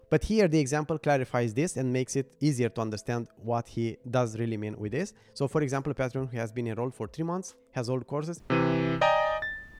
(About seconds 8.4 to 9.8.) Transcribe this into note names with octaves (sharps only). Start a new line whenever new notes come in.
C3 E3 D#7
D5 D#5 G5 G#5 A#5
A6